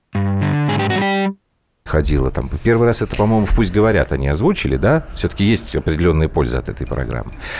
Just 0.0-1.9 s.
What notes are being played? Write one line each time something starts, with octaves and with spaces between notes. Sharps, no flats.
G2
D3
G#2 G#4
G4
F#4
G3
G4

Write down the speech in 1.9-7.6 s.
ходила, там, первый раз это, по-моему, «Пусть говорят», они озвучили, да? Все-таки есть определенная польза от этой программы.